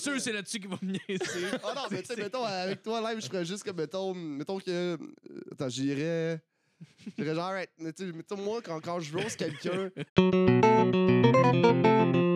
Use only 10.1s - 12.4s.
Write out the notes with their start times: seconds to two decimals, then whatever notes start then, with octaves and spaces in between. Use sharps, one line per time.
10.18 F#3
10.33 F#3
10.48 B2
10.63 B2 A3 A4
10.78 F#3
10.93 F#3
11.08 B2
11.23 C3 A#3 A#4
11.34 F3 C5
11.44 B3 B4
11.53 F3
11.64 A#3 A#4
11.69 C3
11.84 C3 A3 A4
11.99 F3
12.14 F3